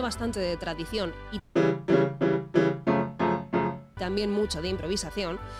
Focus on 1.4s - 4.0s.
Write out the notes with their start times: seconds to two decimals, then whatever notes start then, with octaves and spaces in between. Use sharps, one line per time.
1.55 C#3 E3 G3
1.88 C#3 E3 G3
2.21 C#3 E3 G3
2.54 C#3 E3 G3
2.87 F#2 C#3 F3 A3
3.19 F#2 C#3 F3 A3
3.53 F#2 C#3 F3 A3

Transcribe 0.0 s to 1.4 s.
bastante de tradición y